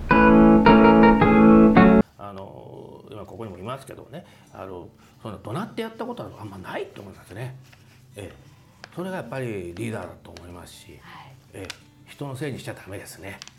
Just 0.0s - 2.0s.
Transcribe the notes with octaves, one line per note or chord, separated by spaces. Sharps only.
E3 A3 C#4 B4
E3 A3 C#4 A#4
A#4
A#4
E3 A3 C#4 G#4
F#3 A3 C#4 F#4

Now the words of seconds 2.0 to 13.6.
あの今ここにもいますけどねあのその怒鳴ってやったことはあんまないと思いますね。えー、それがやっぱりリーダーだと思いますし、はい、えー、人のせいにしちゃダメですね。